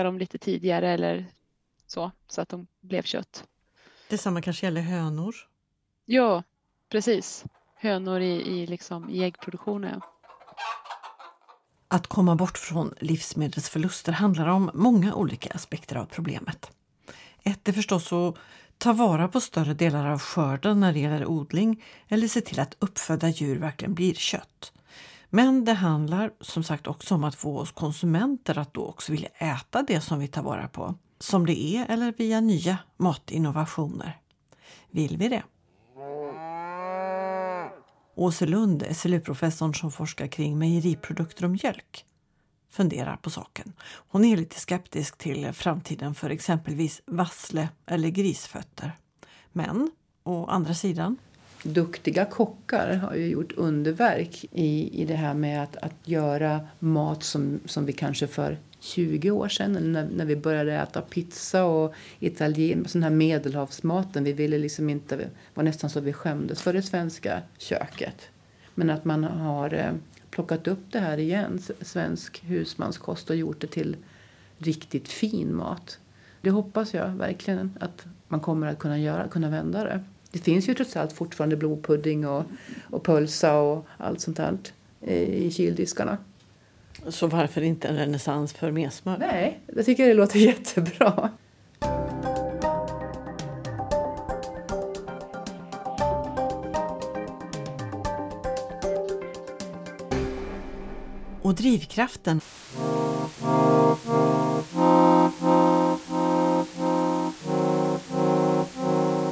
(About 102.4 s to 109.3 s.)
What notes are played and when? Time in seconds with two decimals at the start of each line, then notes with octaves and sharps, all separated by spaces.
102.70 C3 D#3 A#3
103.37 C3 D#3 A#3
104.05 C3 D#3 A#3
104.72 F3 C4 D#4
105.39 F3 C4 D#4
106.07 F3 C4 D#4
106.74 F3 C4 D#4
107.41 D#3 F#3 C4
108.08 D#3 F#3 C4
108.75 D#3 F#3 C4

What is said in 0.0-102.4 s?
dem lite tidigare eller så, så att de blev kött. Detsamma kanske gäller hönor? Ja, precis. Hönor i, i, liksom, i äggproduktionen. Att komma bort från livsmedelsförluster handlar om många olika aspekter av problemet. Ett är förstås att ta vara på större delar av skörden när det gäller odling eller se till att uppfödda djur verkligen blir kött. Men det handlar som sagt också om att få oss konsumenter att då också vilja äta det som vi tar vara på, som det är eller via nya matinnovationer. Vill vi det? Åse Lund, SLU-professorn som forskar kring mejeriprodukter och mjölk, funderar på saken. Hon är lite skeptisk till framtiden för exempelvis vassle eller grisfötter. Men å andra sidan duktiga kockar har ju gjort underverk i, i det här med att, att göra mat som, som vi kanske för 20 år sedan när, när vi började äta pizza och italien, sån här medelhavsmaten. Vi ville liksom inte, det var nästan så vi skämdes för det svenska köket. Men att man har eh, plockat upp det här igen, svensk husmanskost och gjort det till riktigt fin mat. Det hoppas jag verkligen att man kommer att kunna göra, kunna vända det. Det finns ju trots allt fortfarande blodpudding och, och pölsa och allt sånt där i kyldiskarna. Så varför inte en renässans för messmör? Nej, det tycker jag det låter jättebra. Drivkraften